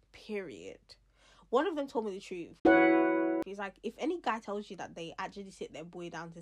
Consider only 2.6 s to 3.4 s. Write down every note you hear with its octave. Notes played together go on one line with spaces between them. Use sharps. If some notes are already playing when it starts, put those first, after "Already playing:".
E4 F#4 B4 C#5 F#5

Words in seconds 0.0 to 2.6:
Period. One of them told me the truth.